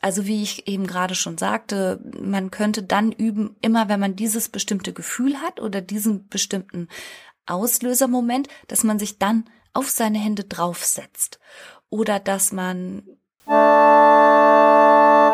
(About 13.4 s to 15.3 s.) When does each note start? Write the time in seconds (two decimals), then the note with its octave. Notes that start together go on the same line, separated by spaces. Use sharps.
13.49 A3 D4 A5